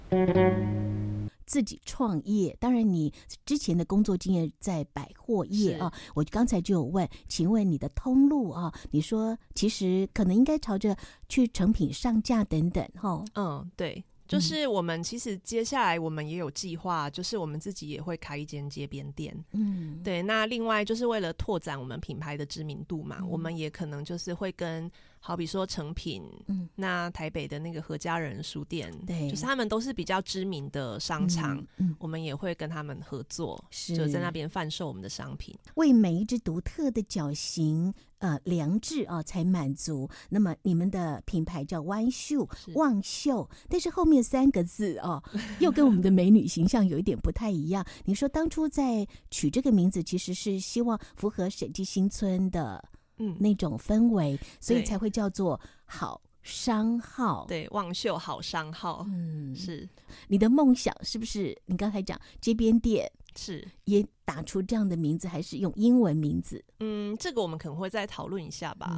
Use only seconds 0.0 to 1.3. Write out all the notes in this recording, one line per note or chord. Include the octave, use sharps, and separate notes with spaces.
F#3
F3
G#2 F#3